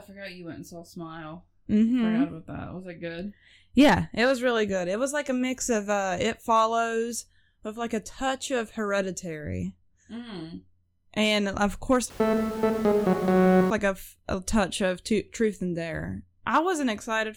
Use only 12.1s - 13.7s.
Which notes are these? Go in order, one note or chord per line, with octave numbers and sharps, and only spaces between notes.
A3
A3
G#3
F#3
F#3